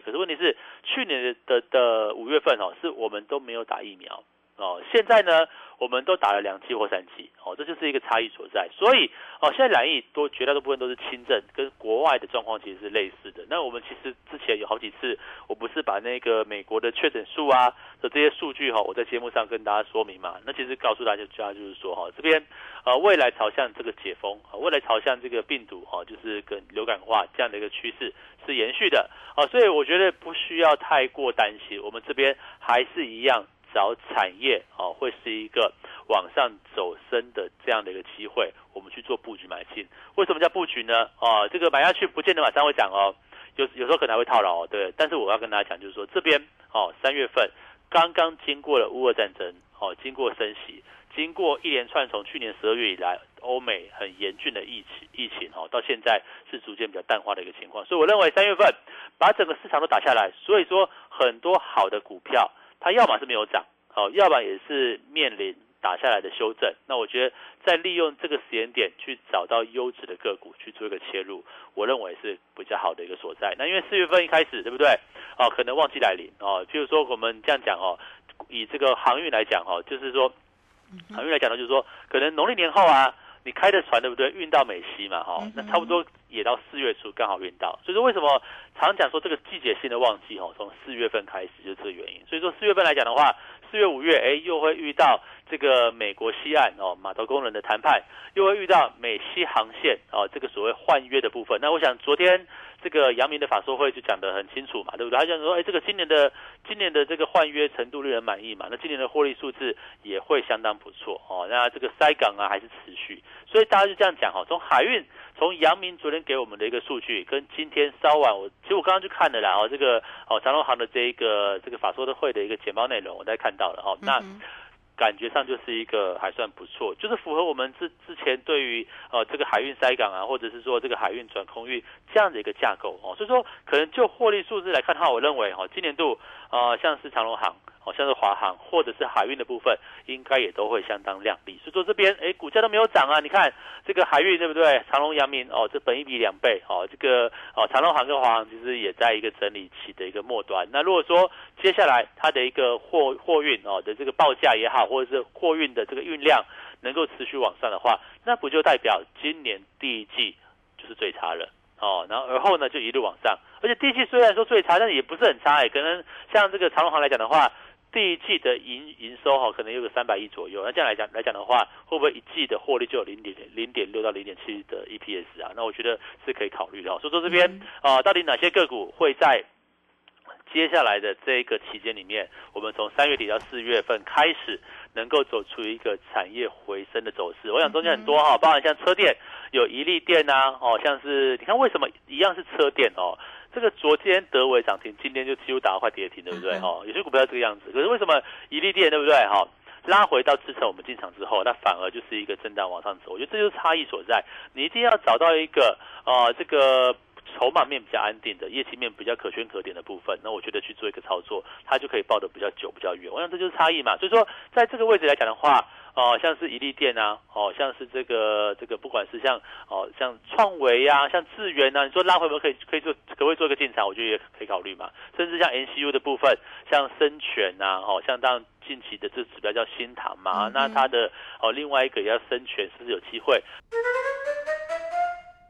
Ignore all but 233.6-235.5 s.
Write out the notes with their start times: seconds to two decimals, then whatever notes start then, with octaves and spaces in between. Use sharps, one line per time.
233.72 A#4
233.83 B4
233.93 C5
234.03 C#5
234.25 D5
234.47 D#5
234.69 E5
234.91 F5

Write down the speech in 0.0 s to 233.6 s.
可是问题是，去年的的五月份哦，是我们都没有打疫苗哦，现在呢？我们都打了两剂或三剂，哦，这就是一个差异所在。所以，哦，现在染疫多绝大多数分都是轻症，跟国外的状况其实是类似的。那我们其实之前有好几次，我不是把那个美国的确诊数啊的这些数据哈，我在节目上跟大家说明嘛。那其实告诉大家，家就是说哈，这边呃未来朝向这个解封啊，未来朝向这个病毒哈，就是跟流感化这样的一个趋势是延续的啊。所以我觉得不需要太过担心，我们这边还是一样。找产业哦，会是一个往上走升的这样的一个机会，我们去做布局买进。为什么叫布局呢？哦，这个买下去不见得马上会涨哦，有有时候可能还会套牢哦。对，但是我要跟大家讲，就是说这边哦，三月份刚刚经过了乌俄战争哦，经过升息，经过一连串从去年十二月以来欧美很严峻的疫情疫情哦，到现在是逐渐比较淡化的一个情况。所以我认为三月份把整个市场都打下来，所以说很多好的股票。它要么是没有涨，好，要么也是面临打下来的修正。那我觉得在利用这个时间点去找到优质的个股去做一个切入，我认为是比较好的一个所在。那因为四月份一开始，对不对？哦，可能旺季来临哦。譬如说我们这样讲哦，以这个航运来讲哦，就是说航运来讲呢，就是说可能农历年后啊。你开的船对不对？运到美西嘛，哈，那差不多也到四月初刚好运到。所以说为什么常讲说这个季节性的旺季，哈，从四月份开始就是这个原因。所以说四月份来讲的话，四月五月，哎，又会遇到这个美国西岸哦码头工人的谈判，又会遇到美西航线哦这个所谓换约的部分。那我想昨天。这个阳明的法说会就讲得很清楚嘛，对不对？他讲说，哎，这个今年的今年的这个换约程度令人满意嘛，那今年的获利数字也会相当不错哦。那这个塞港啊还是持续，所以大家就这样讲哈。从海运，从阳明昨天给我们的一个数据，跟今天稍晚我其实我刚刚就看了啦哦，这个哦长隆行的这一个这个法说的会的一个简报内容，我大家看到了哦。那感觉上就是一个还算不错，就是符合我们之之前对于呃这个海运塞港啊，或者是说这个海运转空运这样的一个架构哦，所以说可能就获利数字来看的话，我认为哦今年度呃像是长隆行。好像是华航或者是海运的部分，应该也都会相当亮丽。所以说这边，哎，股价都没有涨啊！你看这个海运对不对？长隆、阳明哦，这本一比两倍哦。这个哦，长隆航跟华航其实也在一个整理期的一个末端。那如果说接下来它的一个货货运哦的这个报价也好，或者是货运的这个运量能够持续往上的话，那不就代表今年第一季就是最差了哦？然后而后呢就一路往上，而且第一季虽然说最差，但也不是很差哎。可能像这个长隆航来讲的话。第一季的营营收哈，可能有个三百亿左右。那这样来讲来讲的话，会不会一季的获利就有零点零点六到零点七的 EPS 啊？那我觉得是可以考虑的。所以说这边啊，到底哪些个股会在接下来的这个期间里面，我们从三月底到四月份开始，能够走出一个产业回升的走势？我想中间很多哈，包含像车电有一利电呐，哦，像是你看为什么一样是车电哦？这个昨天德维涨停，今天就几乎打到快跌停，对不对？哈，有些股票这个样子。可是为什么一利电，对不对？哈，拉回到支撑我们进场之后，那反而就是一个震荡往上走。我觉得这就是差异所在。你一定要找到一个啊，这个筹码面比较安定的，业绩面比较可圈可点的部分。那我觉得去做一个操作，它就可以抱得比较久、比较远。我想这就是差异嘛。所以说，在这个位置来讲的话。哦，像是一利电啊，哦，像是这个这个，不管是像哦，像创维呀，像智源呐，你说拉回我们可以可以做，可不可以做一个进场？我觉得也可以考虑嘛。甚至像 NCU 的部分，像深全呐，哦，像当近期的这指标叫新塘嘛，那它的哦另外一个也要深全，是不是有机会